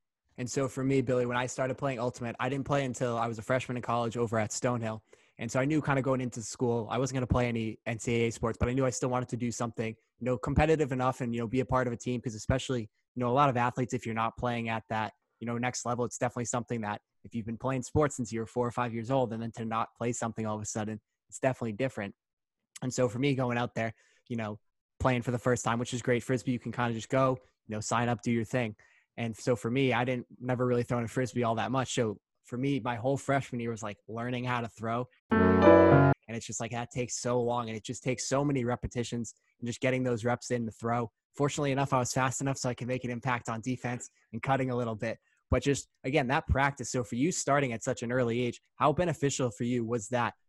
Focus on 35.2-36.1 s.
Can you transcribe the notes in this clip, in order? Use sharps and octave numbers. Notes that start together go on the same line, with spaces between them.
F#2 A3
E4 B4 D5
C#3